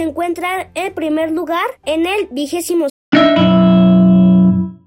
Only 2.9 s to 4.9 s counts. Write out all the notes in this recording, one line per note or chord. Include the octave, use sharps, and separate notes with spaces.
D4 D#4 E5
B1 F#2 E4